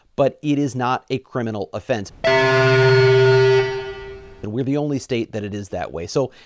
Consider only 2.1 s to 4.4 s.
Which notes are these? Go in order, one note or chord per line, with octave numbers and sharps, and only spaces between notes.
G4 E5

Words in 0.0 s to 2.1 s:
but it is not a criminal offense.